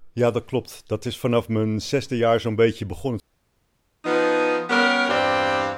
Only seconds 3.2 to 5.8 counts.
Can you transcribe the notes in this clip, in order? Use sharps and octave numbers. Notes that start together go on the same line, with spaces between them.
F3 B3 D#4
G3 B3 C#4 A#4
E2 G2 C4 G4 D5 F5